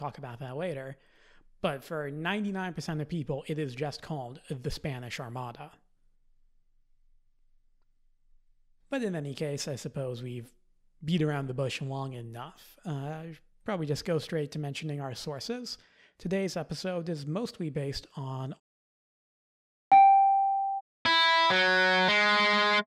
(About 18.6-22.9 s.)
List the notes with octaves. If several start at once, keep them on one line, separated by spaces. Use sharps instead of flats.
G5
E4
F#3
G#3